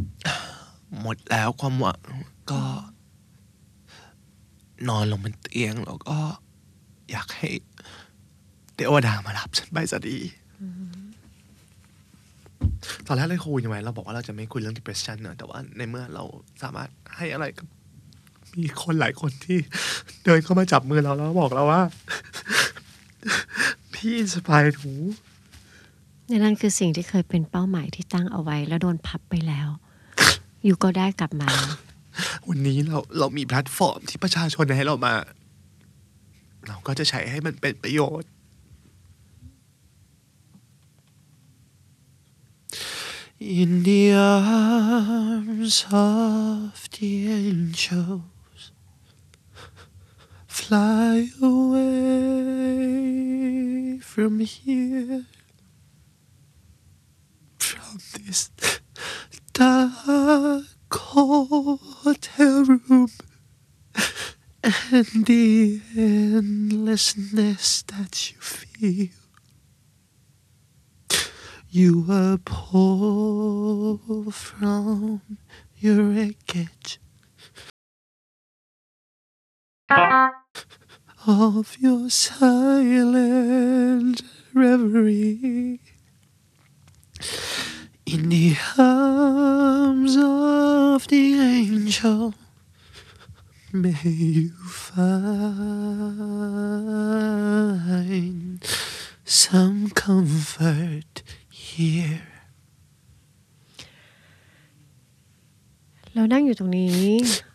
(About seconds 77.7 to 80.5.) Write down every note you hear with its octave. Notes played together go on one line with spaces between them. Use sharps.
C#4
F3
G4
C4